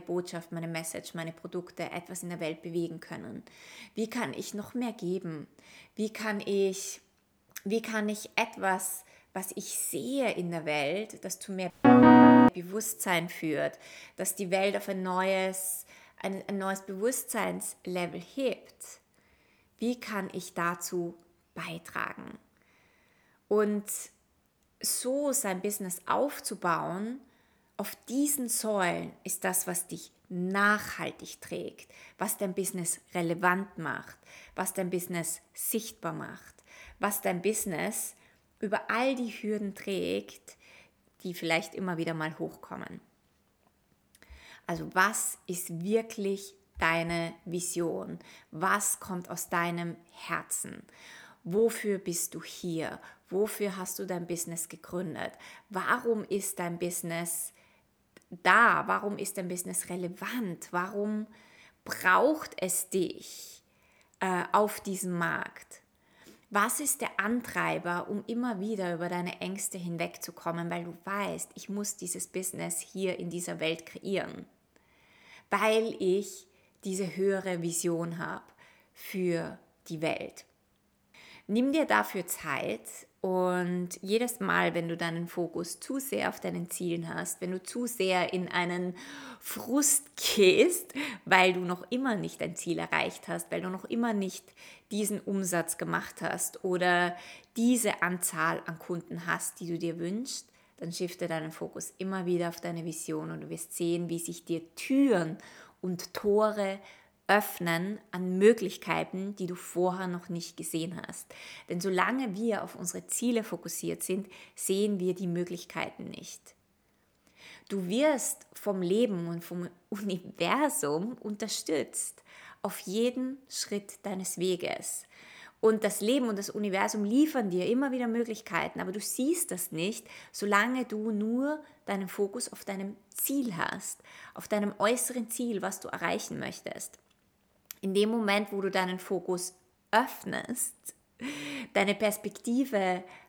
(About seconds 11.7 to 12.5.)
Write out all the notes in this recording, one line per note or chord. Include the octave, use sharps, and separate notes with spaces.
B2 B3 C#4 F#4
B3 D#4
C#4